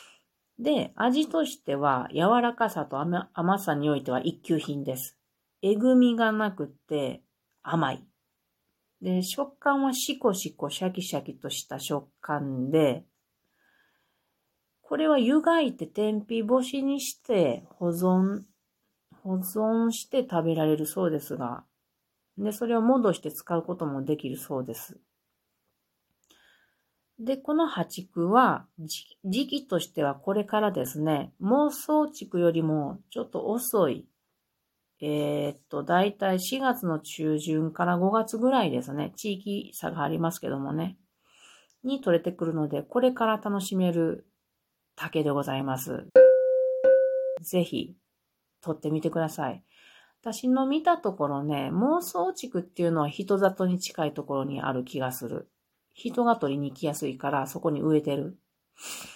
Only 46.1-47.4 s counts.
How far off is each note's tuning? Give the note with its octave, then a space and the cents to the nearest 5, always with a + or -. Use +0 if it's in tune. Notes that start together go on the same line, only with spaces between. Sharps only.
C5 -15
C5 +15